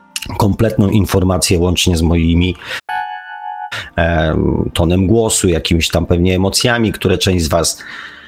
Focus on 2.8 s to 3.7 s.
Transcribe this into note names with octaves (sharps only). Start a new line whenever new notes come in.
F#5 G#5 A5 F#6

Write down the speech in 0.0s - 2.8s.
kompletną informację łącznie z moimi